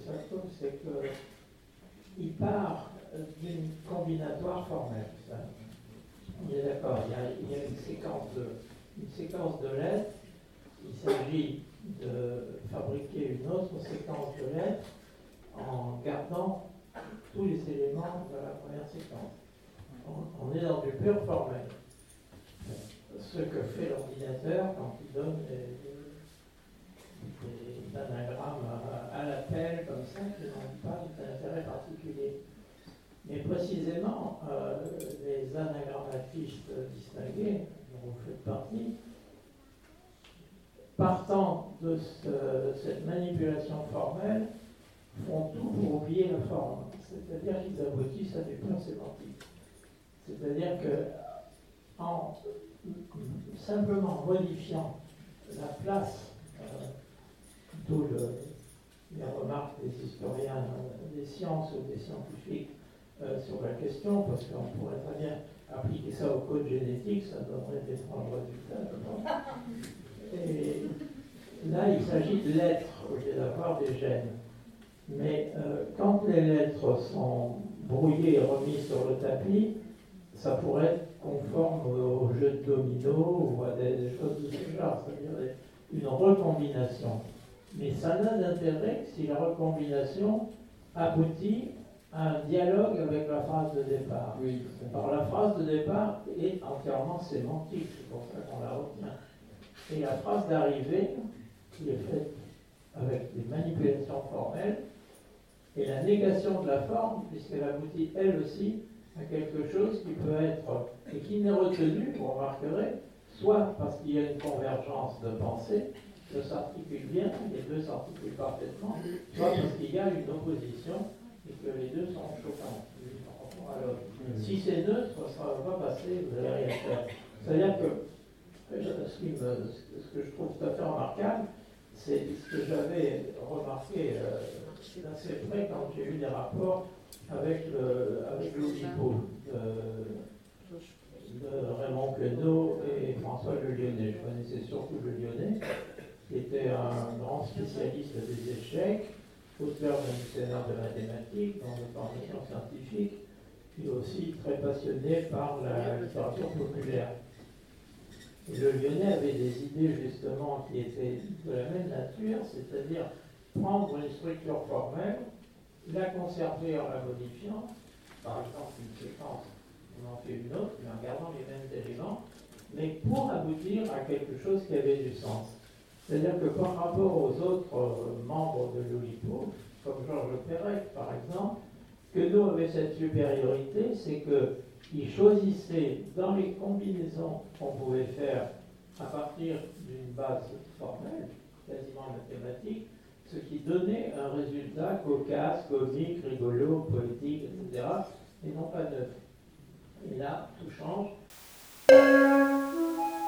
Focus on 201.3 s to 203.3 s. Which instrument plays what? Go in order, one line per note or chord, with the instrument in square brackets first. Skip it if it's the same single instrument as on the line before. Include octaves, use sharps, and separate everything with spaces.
[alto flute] C#4 [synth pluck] C5
[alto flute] E4
G#5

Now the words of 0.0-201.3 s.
Sato, c'est qu'il part d'une combinatoire formelle. Il est d'accord, il, y a une séquence de, une séquence de lettres. Il s'agit de fabriquer une autre séquence de lettres en gardant tous les éléments de la première séquence. On, est dans du pur formel. Ce que fait l'ordinateur quand il donne des, anagrammes à, l'appel comme ça, qui n'ont pas d'intérêt particulier. Mais précisément, euh, les anagrammatistes distingués, dont vous faites partie, partant de cette manipulation formelle, font tout pour oublier la forme. C'est-à-dire qu'ils aboutissent à des plans sémantiques. C'est-à-dire que en simplement modifiant la place, euh, d'où les remarques des historiens des sciences ou des scientifiques euh, sur la question, parce qu'on pourrait très bien appliquer ça au code génétique, ça donnerait d'étranges résultats, Et là, il s'agit de lettres au lieu d'avoir des gènes. Mais euh, quand les lettres sont brouillées et remises sur le tapis, ça pourrait être conforme au jeu de domino ou à des, choses de ce genre, c'est-à-dire une recombination. Mais ça n'a d'intérêt que si la recombination aboutit à un dialogue avec la phrase de départ. Oui, Alors la phrase de départ est entièrement sémantique, c'est pour ça qu'on la retient. Et la phrase d'arrivée, qui est faite avec des manipulations formelles, et la négation de la forme, puisqu'elle aboutit elle aussi à quelque chose qui peut être, et qui n'est retenu, vous remarquerez, soit parce qu'il y a une convergence de pensée, de s'articule bien, les deux s'articulent parfaitement, soit parce qu'il y a une opposition et que les deux sont choquants l'autre. Si c'est neutre, ça ne va pas passer, vous n'allez rien faire. C'est-à-dire que euh, ce, ce, que je trouve tout à fait remarquable, c'est ce que j'avais remarqué euh, assez près quand j'ai eu des rapports avec le avec l'Oulipo de, Raymond Queneau et François Le Lyonnais. Je connaissais surtout Le Lyonnais, qui était un grand spécialiste des échecs, auteur d'un dictionnaire de mathématiques, dans de formation scientifique, et aussi très passionné par la littérature populaire. Et le Lyonnais avait des idées justement qui étaient de la même nature, c'est-à-dire prendre une structure formelle la conserver en la modifiant, par exemple une séquence, on en fait une autre, mais en gardant les mêmes éléments, mais pour aboutir à quelque chose qui avait du sens. C'est-à-dire que par rapport aux autres euh, membres de l'OLIPO, comme Georges Perec par exemple, que nous avait cette supériorité, c'est qu'il choisissait dans les combinaisons qu'on pouvait faire à partir d'une base formelle, quasiment mathématique, ce qui donnait un résultat cocasse, comique, rigolo, poétique, etc., et non pas neuf. Et là, tout change,